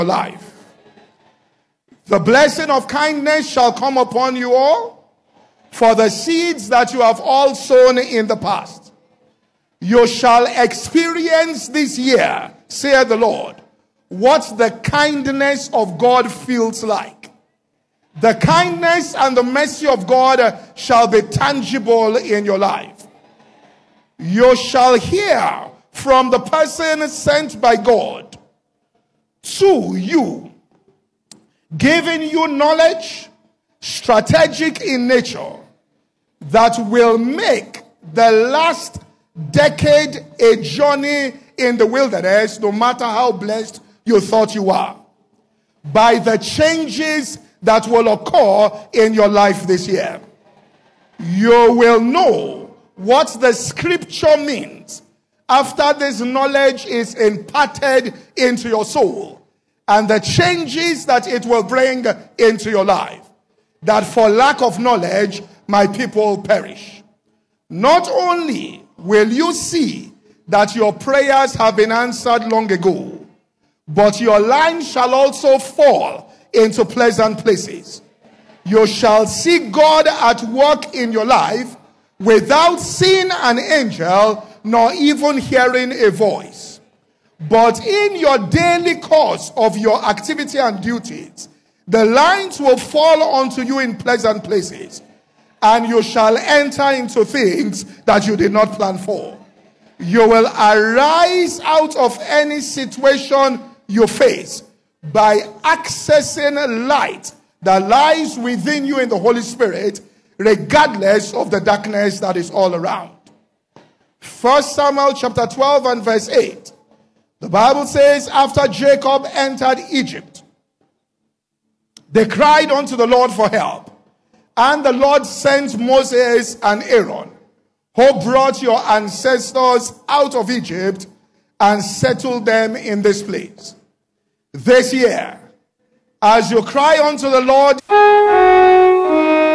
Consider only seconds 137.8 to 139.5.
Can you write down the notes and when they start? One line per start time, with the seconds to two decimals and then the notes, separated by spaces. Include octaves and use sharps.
137.91 G#4
138.29 F#4
139.08 D#4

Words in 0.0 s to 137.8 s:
life. The blessing of kindness shall come upon you all for the seeds that you have all sown in the past you shall experience this year, saith the Lord, what the kindness of God feels like. The kindness and the mercy of God shall be tangible in your life. You shall hear from the person sent by God to you, giving you knowledge, strategic in nature, that will make the last decade a journey in the wilderness, no matter how blessed you thought you are, by the changes that will occur in your life this year. You will know what the scripture means after this knowledge is imparted into your soul and the changes that it will bring into your life. That for lack of knowledge, my people perish. Not only will you see that your prayers have been answered long ago, but your line shall also fall into pleasant places. You shall see God at work in your life without seeing an angel nor even hearing a voice. But in your daily course of your activity and duties, the lines will fall onto you in pleasant places, and you shall enter into things that you did not plan for. You will arise out of any situation you face by accessing light that lies within you in the Holy Spirit, regardless of the darkness that is all around. First Samuel chapter 12 and verse 8. The Bible says, after Jacob entered Egypt, they cried unto the Lord for help. And the Lord sent Moses and Aaron, who brought your ancestors out of Egypt and settled them in this place. This year, as you cry unto the Lord